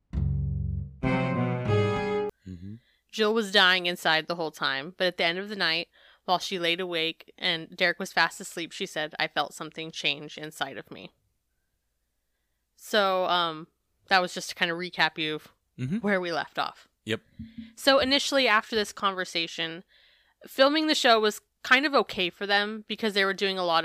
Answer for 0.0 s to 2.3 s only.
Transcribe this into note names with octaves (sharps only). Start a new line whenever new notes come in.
C#2 F#2
C3 F3 F#3 G#3 C5
B2
G#2 G3 E4 G#4
D4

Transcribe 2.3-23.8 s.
Mhm. Jill was dying inside the whole time, but at the end of the night, while she laid awake and Derek was fast asleep, she said, I felt something change inside of me. So, um, that was just to kind of recap you Mhm. where we left off. Yep. So initially after this conversation, filming the show was kind of okay for them because they were doing a lot